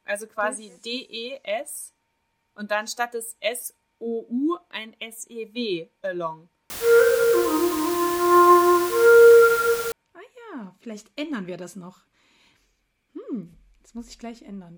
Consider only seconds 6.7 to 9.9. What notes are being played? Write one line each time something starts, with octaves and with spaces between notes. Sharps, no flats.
A#4
C5
A#4
F4
D#4
F4
D#4
F4
A#4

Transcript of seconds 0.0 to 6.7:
Also quasi D-E-S und dann statt des S-O-U ein S-E-W Along.